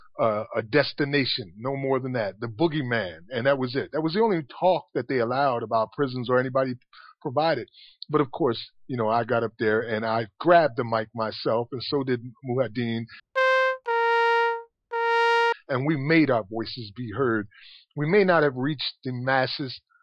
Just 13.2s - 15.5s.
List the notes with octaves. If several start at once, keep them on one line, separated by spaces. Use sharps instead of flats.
C5
A#4
A#4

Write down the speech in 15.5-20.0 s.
and we made our voices be heard. We may not have reached the masses